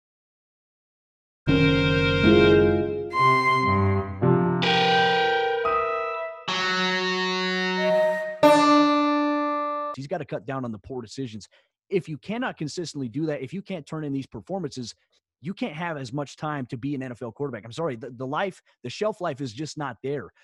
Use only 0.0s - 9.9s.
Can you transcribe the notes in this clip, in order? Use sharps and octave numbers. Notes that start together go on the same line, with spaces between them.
F#1 D#3 C#4 A#4 C5
G#3 E4 F4
C3 C6
G2
C3 F3 D4
A#4 B4 G5
E5 D#6
F#3
D#5
D4